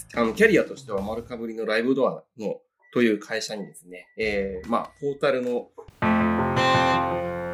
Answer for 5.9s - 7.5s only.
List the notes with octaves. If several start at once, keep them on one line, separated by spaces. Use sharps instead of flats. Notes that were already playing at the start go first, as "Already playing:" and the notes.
F2 A3
F2
C3
F2 C4
F2
F3
F3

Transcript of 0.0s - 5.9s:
あのキャリアとしては丸かぶりのライブドアの、という会社にですね、えー、まあ、ポータルの、